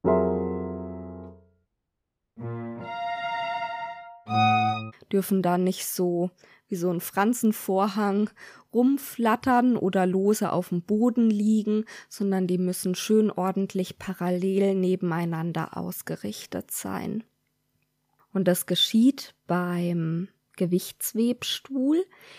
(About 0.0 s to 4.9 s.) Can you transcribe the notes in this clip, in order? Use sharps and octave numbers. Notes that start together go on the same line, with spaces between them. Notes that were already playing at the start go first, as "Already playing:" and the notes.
F2 F#3 G#4 A#4 E5 C6
A#2
F5 A#5
A2 F#5 D#6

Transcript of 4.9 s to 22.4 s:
dürfen da nicht so wie so ein Franzenvorhang rumflattern oder lose auf dem Boden liegen, sondern die müssen schön ordentlich parallel nebeneinander ausgerichtet sein. Und das geschieht beim Gewichtswebstuhl,